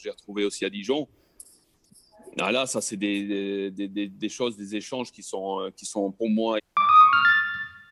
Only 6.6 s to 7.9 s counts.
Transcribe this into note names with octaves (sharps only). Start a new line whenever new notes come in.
D6
D#6
C#6
F6
A6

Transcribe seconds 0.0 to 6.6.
j'ai retrouvé aussi à Dijon. Ah là, ça, c'est des, des, choses, des échanges qui sont, qui sont pour moi